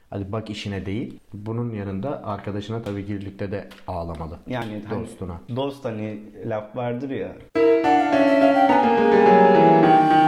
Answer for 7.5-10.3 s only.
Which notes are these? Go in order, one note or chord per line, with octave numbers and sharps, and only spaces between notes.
E4 A#4
D4 F#5
F5
C#4 E5
E5
C#4 F5
G5
B3 A#5
G#5
A#3
G#3
G3
F#3
E3
D#3 G5
D#3